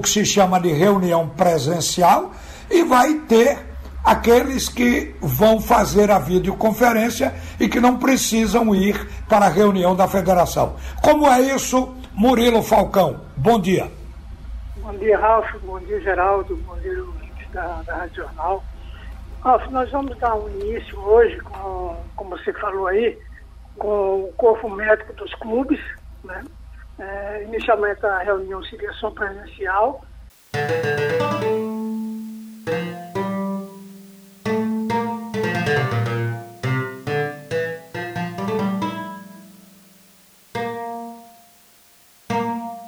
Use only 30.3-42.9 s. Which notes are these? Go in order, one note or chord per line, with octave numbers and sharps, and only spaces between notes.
D3
E3
D3
D3
E3
D4
E4
A3
E3
F3
G3
A3
A#3
A3
F3
F3
D3
C3
A#2
A#2
C3
D3
E3
F3
F3
G3
A3
G3
E4
A#3
A#3